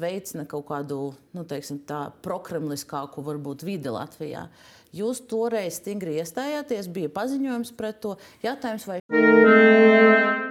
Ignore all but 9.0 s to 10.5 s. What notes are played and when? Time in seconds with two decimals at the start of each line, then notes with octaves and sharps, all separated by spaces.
9.12 D#3 A3 A#4
9.44 G#3 C4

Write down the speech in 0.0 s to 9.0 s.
veicina kaut kādu nu, teiksim, tā, prokremliskāku varbūt vidi Latvijā. Jūs toreiz stingri iestājāties, bija paziņojums pret to. Jautājums, vai